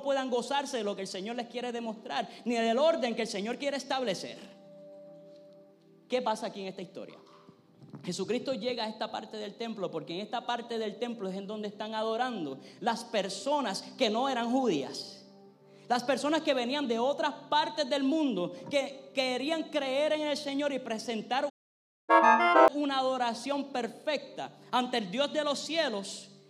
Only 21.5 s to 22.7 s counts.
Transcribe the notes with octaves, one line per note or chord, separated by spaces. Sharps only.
E4 A#4 C#5 F5
A#3 A5 D#6
F4 F5 C6
D#4 E4 G4 B4 C5 E5